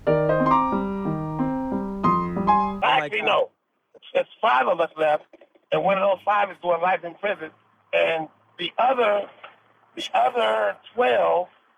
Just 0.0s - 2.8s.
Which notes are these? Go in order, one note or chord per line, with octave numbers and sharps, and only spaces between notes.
D#3 A#4 D5
C5 D#5
C4
C6
A#5 D6
G3
D#3
C4
G3
F2 C6 D#6
G3
G#5 C6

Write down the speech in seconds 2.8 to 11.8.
my actually, no. It's five of us left, and one of those five is doing life in prison, and the other the other 12,